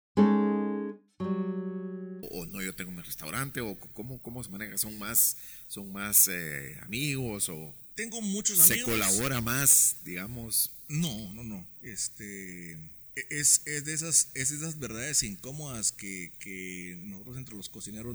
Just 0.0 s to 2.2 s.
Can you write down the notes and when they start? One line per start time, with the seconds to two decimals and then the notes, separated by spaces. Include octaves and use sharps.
0.17 G#3 C#4 D#4 A4
1.20 F#3 G3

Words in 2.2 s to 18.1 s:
¿O no, yo tengo mi restaurante? ¿O cómo, cómo se maneja? ¿Son más, son más eh, amigos? ¿O Tengo muchos se amigos. colabora más, digamos? No, no, no. Este es, es de esas, es de esas verdades incómodas que, que nosotros entre los cocineros